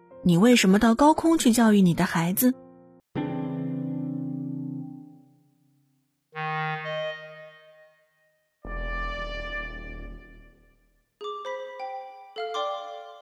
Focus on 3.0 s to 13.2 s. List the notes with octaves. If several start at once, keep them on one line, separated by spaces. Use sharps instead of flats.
C#3 E3 C4 D4
D#3
D#5
E1 D5
D#1
G#4 D6
C5 B5 B6
G5
A4 F5 F6
D5 G5 C6 D6